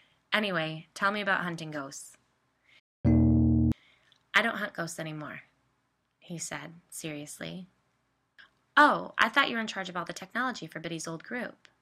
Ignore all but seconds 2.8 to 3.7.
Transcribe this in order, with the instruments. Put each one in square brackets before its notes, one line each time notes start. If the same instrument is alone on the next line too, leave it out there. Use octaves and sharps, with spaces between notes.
[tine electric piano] E2 B2 A#3 D#4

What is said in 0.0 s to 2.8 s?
Anyway, tell me about hunting ghosts.